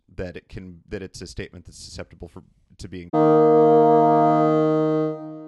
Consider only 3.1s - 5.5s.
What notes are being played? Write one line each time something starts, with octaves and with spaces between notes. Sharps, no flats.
D#3 A#3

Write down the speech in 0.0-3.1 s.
that it can that it's a statement that's susceptible for to being